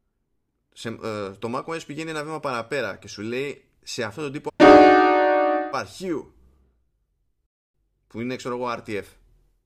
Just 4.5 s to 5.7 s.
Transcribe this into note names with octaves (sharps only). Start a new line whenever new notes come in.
D4 D#4 F#4 G#4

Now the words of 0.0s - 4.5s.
Σε, ε, το macOS πηγαίνει ένα βήμα παραπέρα και σου λέει σε αυτό το τύπο